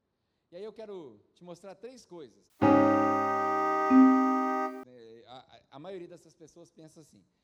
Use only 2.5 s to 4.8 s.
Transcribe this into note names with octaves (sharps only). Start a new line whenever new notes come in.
G#2 C#4 D#4 G4
C4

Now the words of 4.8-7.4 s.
Né? A, a, a maioria dessas pessoas pensa assim: